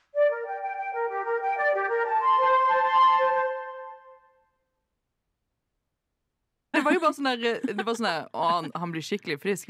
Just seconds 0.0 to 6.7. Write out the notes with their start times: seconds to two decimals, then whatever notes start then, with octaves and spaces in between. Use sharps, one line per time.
0.14 D5
0.30 A#4
0.46 G5
0.62 G5
0.77 G5
0.94 A#4
1.10 G4
1.25 A#4
1.42 G5
1.58 D5
1.74 G4
1.90 A#4
2.06 A5
2.21 C6
2.38 C5
2.53 C6
2.69 A5
2.85 C6
3.01 A5
3.17 C5
3.33 C5